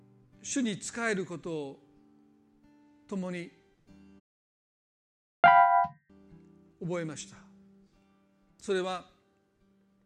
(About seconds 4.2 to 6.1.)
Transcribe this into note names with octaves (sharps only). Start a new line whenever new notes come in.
F5 G5 B5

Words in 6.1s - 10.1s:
覚えました。それは